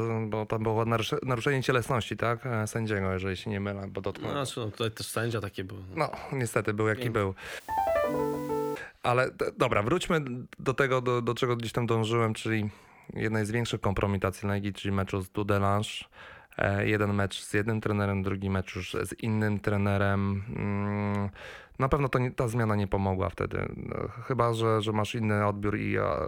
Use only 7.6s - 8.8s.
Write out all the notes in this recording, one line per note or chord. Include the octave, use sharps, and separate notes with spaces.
A5
G5
E5
D5
D3 B3 B4
B4
A4
B4
A4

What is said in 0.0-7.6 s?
bo tam było narusze- naruszenie cielesności, tak? e, Sędziego, jeżeli się nie mylę, bo dotknął. Znaczy, no, tutaj też sędzia taki był. No, niestety był jaki był.